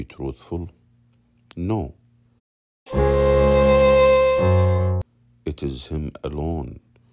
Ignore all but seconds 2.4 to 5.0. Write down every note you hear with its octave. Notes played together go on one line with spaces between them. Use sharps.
C#2 G#3 C5
F#2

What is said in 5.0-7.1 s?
it is Him alone